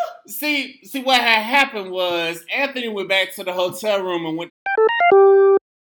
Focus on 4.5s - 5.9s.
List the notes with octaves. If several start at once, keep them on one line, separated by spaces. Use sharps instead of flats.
G5
A4
A#5
F5
G4